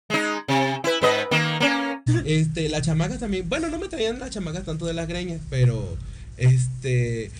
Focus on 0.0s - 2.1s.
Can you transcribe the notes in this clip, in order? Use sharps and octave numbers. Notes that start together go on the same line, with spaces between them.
G#3 D#4
C3
E4 B4
G#2 B4 D#5
D#3 A#3
A#3 C#4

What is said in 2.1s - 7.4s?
Este, las chamacas también. Bueno, no me traían las chamacas tanto de las greñas, pero. Este.